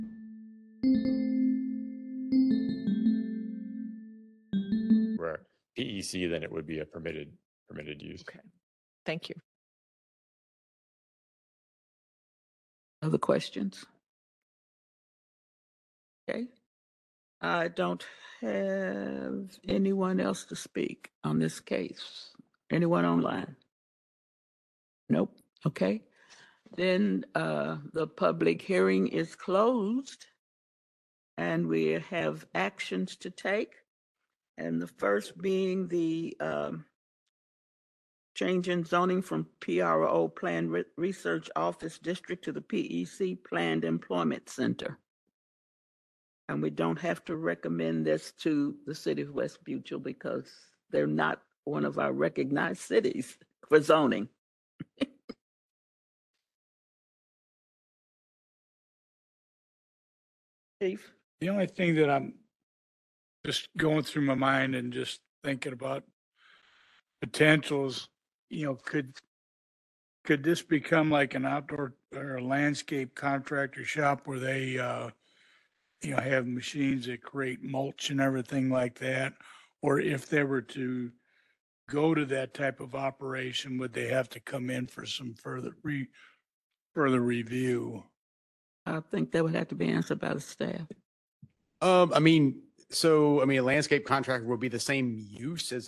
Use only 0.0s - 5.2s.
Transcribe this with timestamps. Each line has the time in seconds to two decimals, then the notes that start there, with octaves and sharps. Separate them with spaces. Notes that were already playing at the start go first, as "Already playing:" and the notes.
Already playing: A3
0.83 C4
0.95 A3
1.05 C4
2.32 C4
2.51 A3
2.69 A3
2.87 G3
3.06 A3
4.53 G3
4.72 A3
4.90 A3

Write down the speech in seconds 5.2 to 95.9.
where PEC, then it would be a permitted, permitted use. Okay. Thank you. Other questions? Okay. I don't have anyone else to speak on this case. Anyone online? Nope. Okay. Then uh, the public hearing is closed and we have actions to take. And the first being the um, change in zoning from PRO Planned Re- Research Office District to the PEC Planned Employment Center. And we don't have to recommend this to the city of West Buechel because they're not one of our recognized cities for zoning. Chief? The only thing that I'm just going through my mind and just thinking about potentials, you know, could, could this become like an outdoor or a landscape contractor shop where they, uh, you know, have machines that create mulch and everything like that? Or if they were to go to that type of operation, would they have to come in for some further re, further review? I think that would have to be answered by the staff. Um, I mean, so, I mean, a landscape contractor would be the same use as